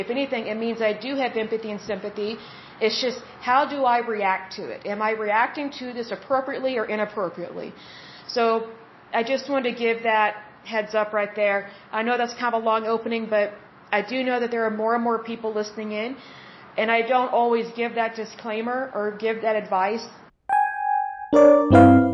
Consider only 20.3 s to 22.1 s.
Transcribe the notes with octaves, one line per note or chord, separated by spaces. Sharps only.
G5 G#5
D4 A#4 C#5 D5
G2 C4 E4 B4 F5